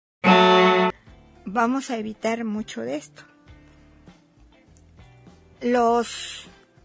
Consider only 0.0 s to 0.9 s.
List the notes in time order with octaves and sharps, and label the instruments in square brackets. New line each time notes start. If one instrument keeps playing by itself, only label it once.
[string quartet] F#3 A3